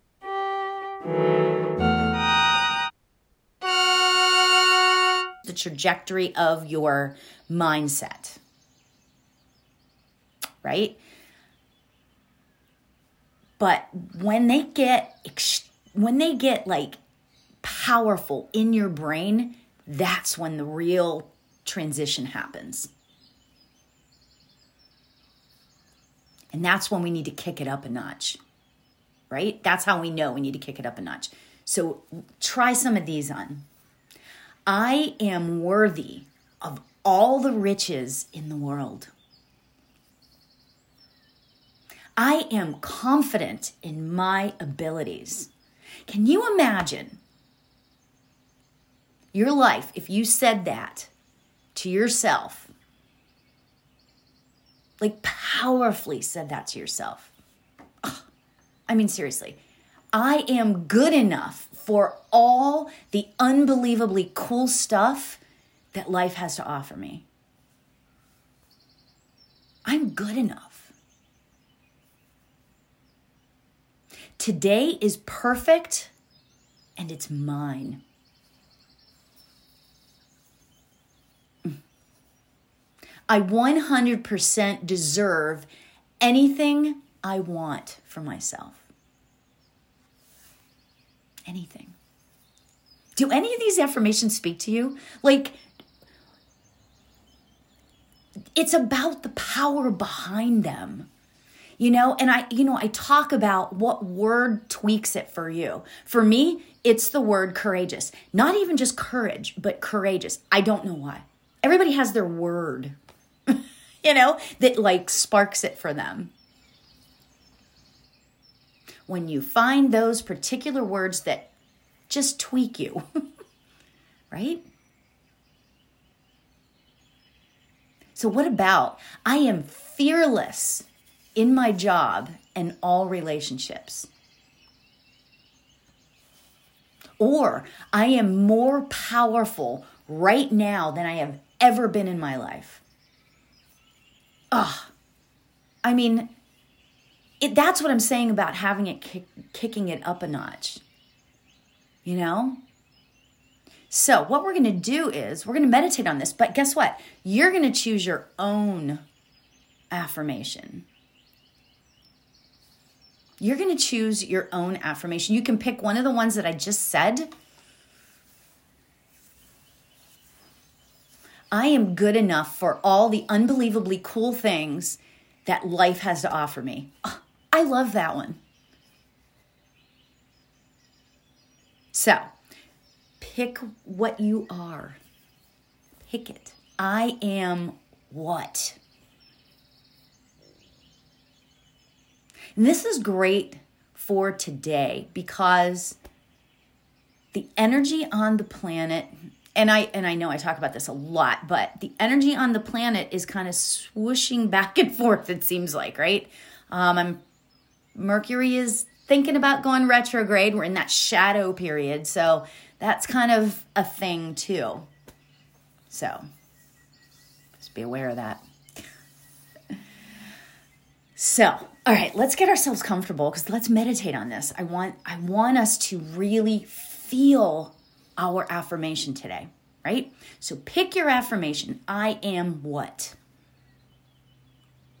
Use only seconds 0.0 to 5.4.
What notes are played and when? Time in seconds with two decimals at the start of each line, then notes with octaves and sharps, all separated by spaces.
0.23 G4
1.04 D#3 E3 F#3 A3
1.78 E2 A3 F#5 F6
2.16 G5 A#5 D#6 F#6
3.64 F#4 F#5 F6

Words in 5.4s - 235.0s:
the trajectory of your mindset. Right? But when they get when they get like powerful in your brain that's when the real transition happens. And that's when we need to kick it up a notch, right? That's how we know we need to kick it up a notch. So try some of these on. I am worthy of all the riches in the world. I am confident in my abilities. Can you imagine your life if you said that to yourself like powerfully said that to yourself. I mean, seriously, I am good enough for all the unbelievably cool stuff that life has to offer me. I'm good enough. Today is perfect and it's mine. I 100% deserve anything I want for myself. Anything. Do any of these affirmations speak to you? Like, it's about the power behind them you know and i you know i talk about what word tweaks it for you for me it's the word courageous not even just courage but courageous i don't know why everybody has their word you know, that like sparks it for them. When you find those particular words that just tweak you, right? So, what about I am fearless in my job and all relationships? Or I am more powerful right now than I have ever been in my life. Ah, I mean, it, that's what I'm saying about having it kick, kicking it up a notch. You know? So, what we're going to do is we're going to meditate on this, but guess what? You're going to choose your own affirmation. You're going to choose your own affirmation. You can pick one of the ones that I just said. I am good enough for all the unbelievably cool things that life has to offer me. Oh, I love that one. So, pick what you are. Pick it. I am what? And this is great for today because the energy on the planet and I and I know I talk about this a lot, but the energy on the planet is kind of swooshing back and forth. It seems like, right? Um, I'm Mercury is thinking about going retrograde. We're in that shadow period. So that's kind of a thing too. So just be aware of that. So, all right, let's get ourselves comfortable because let's meditate on this. I want I want us to really feel our affirmation today, right? So pick your affirmation. I am what?